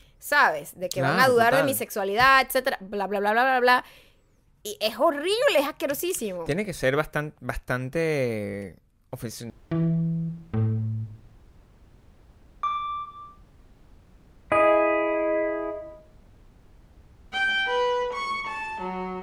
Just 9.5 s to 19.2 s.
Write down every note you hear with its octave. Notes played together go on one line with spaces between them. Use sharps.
E3
A2
D6
E4 G#4 D#5
G5
B4
C#6
A5
F#3